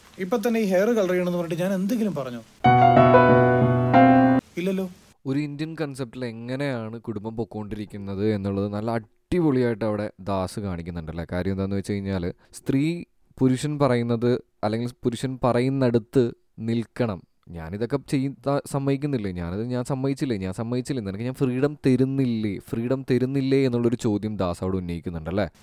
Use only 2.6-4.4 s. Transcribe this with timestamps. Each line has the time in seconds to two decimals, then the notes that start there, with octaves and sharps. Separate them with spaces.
2.64 B2 F#5
2.82 F5
2.96 B2 E5
3.14 B4
3.29 B2
3.61 B2
3.94 C4 F5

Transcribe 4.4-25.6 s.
ഇല്ലല്ലോ. ഒരു ഇന്ത്യൻ കൺസെപ്റ്റിൽ എങ്ങനെയാണ് കുടുംബം പൊക്കോണ്ടിരിക്കുന്നത് എന്നുള്ളത് നല്ല അടിപൊളിയായിട്ട് അവിടെ ദാസ് കാണിക്കുന്നുണ്ടല്ലേ കാര്യം എന്താണെന്ന് വെച്ച് കഴിഞ്ഞാൽ സ്ത്രീ പുരുഷൻ പറയുന്നത് അല്ലെങ്കിൽ പുരുഷൻ പറയുന്നിടത്ത് നിൽക്കണം. ഞാനിതൊക്കെ ചെയ്ത സമ്മതിക്കുന്നില്ലേ? ഞാനത് ഞാൻ സമ്മതിച്ചില്ലേ? ഞാൻ സമ്മതിച്ചില്ലേ? നിനക്ക് ഞാൻ ഫ്രീഡം തരുന്നില്ലേ? ഫ്രീഡം തരുന്നില്ലേ എന്നുള്ളൊരു ചോദ്യം ദാസ് അവിടെ ഉന്നയിക്കുന്നുണ്ടല്ലേ